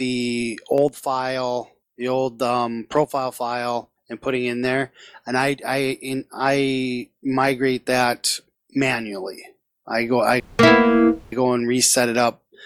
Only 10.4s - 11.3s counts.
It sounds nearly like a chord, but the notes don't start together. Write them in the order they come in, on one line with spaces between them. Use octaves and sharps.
A#3 E4 B3